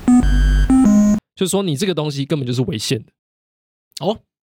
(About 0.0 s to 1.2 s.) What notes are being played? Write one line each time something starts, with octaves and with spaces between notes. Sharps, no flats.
B3
G1
C4
G#3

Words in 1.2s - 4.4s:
就说你这个东西根本就是违宪的。哦，